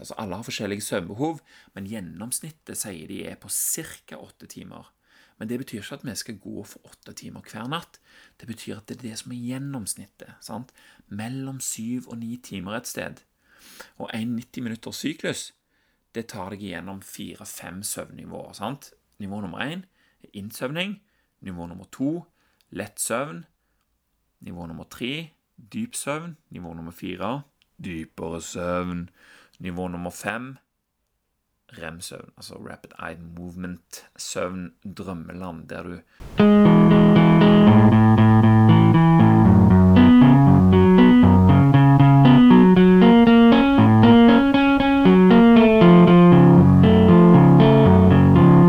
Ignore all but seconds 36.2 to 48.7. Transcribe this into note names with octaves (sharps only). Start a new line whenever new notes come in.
G#3
E3
G#3
E3
G#3
A2
A2
A2
A2
E3
E3
A2
F#2
F#2
B3
C#3
F#2
F#3
B3
F#2
C#3
C#3
C#3
B3
F#3
F#3
A#3
A#3
C#4
A2
A#3
C#4
C#4
C#4
F#3
A#3
A3
F3
F3
C#3
F#2
A3
F3
C#3
A3
F#2
C#3
F3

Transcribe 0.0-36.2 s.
Altså Alle har forskjellige søvnbehov, men gjennomsnittet sier de er på ca. 8 timer. Men det betyr ikke at vi skal gå for 8 timer hver natt. Det betyr at det er det som er gjennomsnittet. Sant? Mellom 7 og 9 timer et sted. Og en 90 minutters syklus det tar deg gjennom fire-fem søvnnivåer. sant? Nivå nummer én er innsøvning. Nivå nummer to lett søvn. Nivå nummer tre dyp søvn. Nivå nummer fire dypere søvn. Nivå nummer fem rem-søvn, altså rapid eye movement-søvn, drømmeland, der, du,